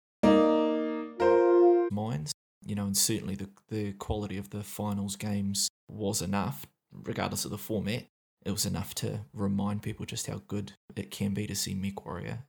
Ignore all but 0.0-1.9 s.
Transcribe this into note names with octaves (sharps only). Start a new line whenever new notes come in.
A#3 D#4 D5
F4 A#4 C5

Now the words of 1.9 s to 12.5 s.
minds. You know, and certainly the the quality of the finals games was enough, regardless of the format. It was enough to remind people just how good it can be to see MechWarrior